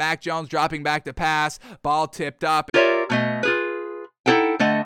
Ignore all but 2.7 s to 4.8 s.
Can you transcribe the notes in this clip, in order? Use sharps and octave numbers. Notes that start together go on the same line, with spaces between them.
F4 G4 A#4 C#5 D5 E5
B2 A3 D#5
F4 G#4 B4
D#4 E4 G#4 A4 F#5 G5
D3 A3 D#5 F#5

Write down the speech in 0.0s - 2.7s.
Mac Jones dropping back to pass, ball tipped up,